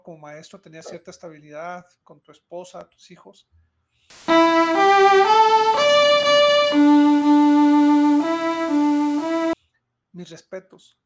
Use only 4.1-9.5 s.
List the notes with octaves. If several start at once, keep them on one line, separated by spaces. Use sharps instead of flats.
E4
G4
A4
D5
D5
D4
D4
E4
D4
E4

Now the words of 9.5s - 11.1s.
mis respetos.